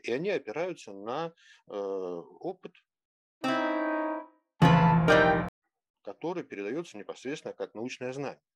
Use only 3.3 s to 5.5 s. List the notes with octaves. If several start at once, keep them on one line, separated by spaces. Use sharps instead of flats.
C4 C#4 D#4 E4
F1 A#1 F2 C#3 E3 F4 B4 A5
E3 G3 D#4 A#4 D5 G5